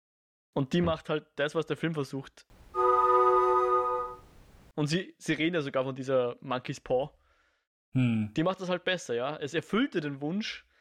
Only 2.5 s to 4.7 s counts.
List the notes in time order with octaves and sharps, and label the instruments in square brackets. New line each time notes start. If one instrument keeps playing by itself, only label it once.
[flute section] F#4 B4 A5 D#6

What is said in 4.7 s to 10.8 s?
Und sie, sie reden ja sogar von dieser Monkey's Paw. Hm. Die macht das halt besser, ja. Es erfüllt dir den Wunsch,